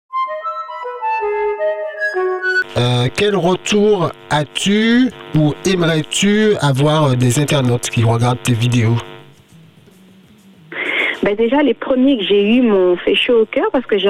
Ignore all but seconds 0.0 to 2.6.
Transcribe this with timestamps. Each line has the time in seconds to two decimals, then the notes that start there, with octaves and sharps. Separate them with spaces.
0.11 C6
0.27 D#5
0.44 E6
0.68 B5
0.84 B4
1.01 A5
1.21 G#4
1.57 D#5
1.81 D5
1.97 G#6
2.14 F#4
2.40 F#6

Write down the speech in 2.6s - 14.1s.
Euh, quel retour as-tu ou aimerais-tu avoir des internautes qui regardent tes vidéos? Ben déjà, les premiers que j'ai eus m'ont fait chaud au cœur parce que j'ai